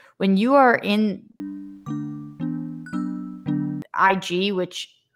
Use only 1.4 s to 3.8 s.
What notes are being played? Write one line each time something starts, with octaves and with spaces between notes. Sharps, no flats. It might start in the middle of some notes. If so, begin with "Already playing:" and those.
Already playing: G3 D4
D3 A3 D4 D6
E3 B3 D4
F#6
F#3 B3 D4 E6
D3 F#3 B3 D4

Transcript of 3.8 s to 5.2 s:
IG, which